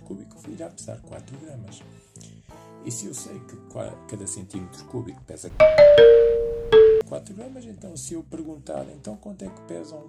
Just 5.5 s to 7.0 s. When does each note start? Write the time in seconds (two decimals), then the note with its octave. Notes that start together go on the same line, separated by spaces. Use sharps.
5.60 D#5
5.78 D5
5.98 A#4
6.72 A4